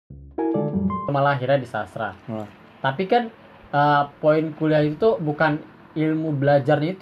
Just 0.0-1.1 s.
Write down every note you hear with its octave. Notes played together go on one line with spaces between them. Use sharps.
C#2
E4 F#4 A#4 G#5
D3 D#3 G#3 F4 A4 D5
F2 A2 F#3 G3
C6